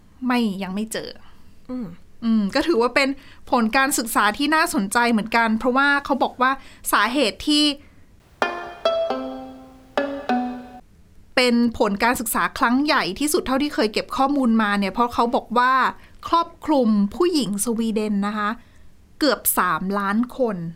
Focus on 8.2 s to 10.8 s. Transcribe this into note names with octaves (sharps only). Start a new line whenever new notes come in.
F4
E5
C4
C#4
B3